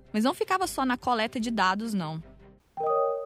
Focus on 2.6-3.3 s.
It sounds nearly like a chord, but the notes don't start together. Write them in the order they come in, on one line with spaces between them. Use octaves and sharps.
G5 A#4 D#5 D#6 C#5